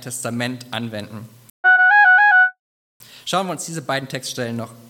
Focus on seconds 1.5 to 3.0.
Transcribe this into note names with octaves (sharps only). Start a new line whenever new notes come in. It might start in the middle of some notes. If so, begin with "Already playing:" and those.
F#5
F#5
G#5
F#5
G#5
F#5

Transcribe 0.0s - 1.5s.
Testament anwenden.